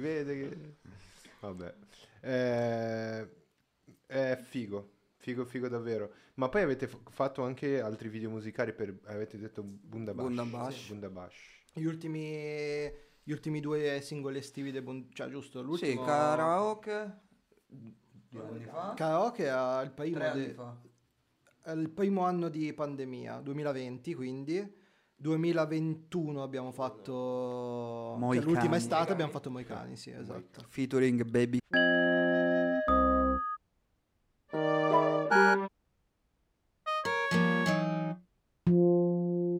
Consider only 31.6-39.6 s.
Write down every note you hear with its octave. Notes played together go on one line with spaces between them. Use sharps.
F3 C4 D#5 G#6 F#7
C2 C4 D#6
D#3 A#4 D5
G#4 E5 B5
G3 G4 A#4 G#5 A5 F#6
D#5
A#4 C#5
F3 G3 A#3
E3 F#3 D#4
F3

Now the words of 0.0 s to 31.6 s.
vede che... Vabbè. Eh, è figo, figo, figo davvero. Ma poi avete f- fatto anche altri video musicali per... Avete detto Bundabash. Bundabash. Bundabash. Gli ultimi, gli ultimi due singoli estivi dei Bon- cioè giusto, Sì, l'ultimo karaoke. Due anni fa. Karaoke è il primo, Tre anni de- fa. il primo anno di pandemia, 2020 quindi. 2021 abbiamo fatto cioè, l'ultima estate abbiamo fatto Moicani, sì, esatto. Featuring Baby